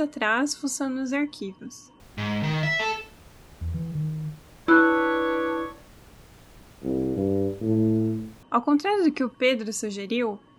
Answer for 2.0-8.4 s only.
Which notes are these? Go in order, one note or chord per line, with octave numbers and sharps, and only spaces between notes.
G#2
D#3
E5
A4
E2
E3
D#3
D4 E4 B4 C#5 E6 F#6
C2
G2
A2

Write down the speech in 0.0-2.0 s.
atrás fuçando nos arquivos.